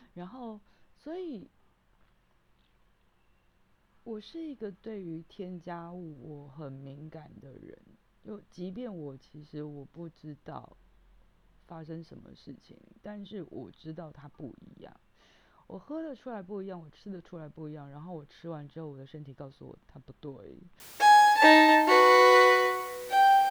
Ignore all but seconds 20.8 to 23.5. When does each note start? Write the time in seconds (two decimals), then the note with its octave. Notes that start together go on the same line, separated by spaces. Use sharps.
21.00 G#5
21.37 D#4 A5
21.87 F#4 B4
23.10 G5